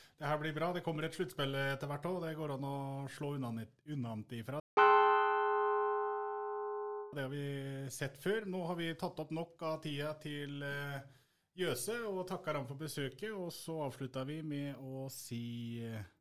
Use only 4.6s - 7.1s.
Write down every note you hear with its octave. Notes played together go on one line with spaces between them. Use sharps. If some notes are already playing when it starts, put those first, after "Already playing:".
G#4 G5 A5 C6 E6 F#6